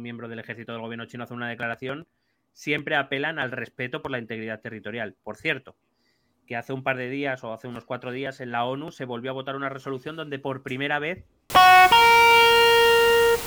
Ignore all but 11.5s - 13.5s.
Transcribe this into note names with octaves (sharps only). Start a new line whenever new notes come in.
F#4
A#4